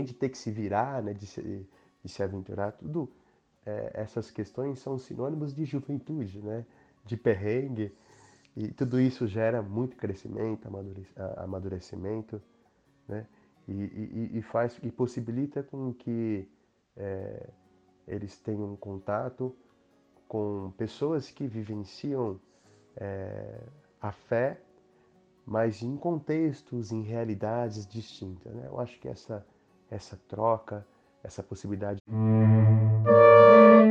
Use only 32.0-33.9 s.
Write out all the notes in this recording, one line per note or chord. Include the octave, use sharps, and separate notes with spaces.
A2
A2 A#4 C#5 D5
A3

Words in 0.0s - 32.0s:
de ter que se virar, né, de, se, de se aventurar, tudo é, essas questões são sinônimos de juventude, né, de perrengue, e tudo isso gera muito crescimento, amadurecimento, né, e, e, e faz e possibilita com que é, eles tenham contato com pessoas que vivenciam é, a fé, mas em contextos, em realidades distintas. Né? Eu acho que essa, essa troca, essa possibilidade